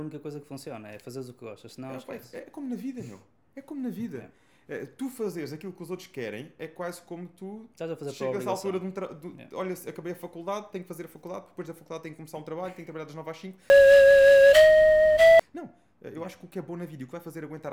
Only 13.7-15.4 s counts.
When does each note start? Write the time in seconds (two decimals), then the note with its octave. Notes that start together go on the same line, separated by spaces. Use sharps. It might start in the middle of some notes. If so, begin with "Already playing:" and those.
Already playing: C#5
14.54 D#5
15.18 E5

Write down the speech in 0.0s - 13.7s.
a única coisa que funciona, é fazeres o que gostas, senão É, esquece. é como na vida, meu. É como na vida. Eh, tu fazeres aquilo que os outros querem é quase como tu Estás a fazer por Chegas à altura de um tra... do- Yeah. Olha, acabei a faculdade, tenho que fazer a faculdade, depois da faculdade tenho que começar um trabalho, tenho que trabalhar das 9 às 5.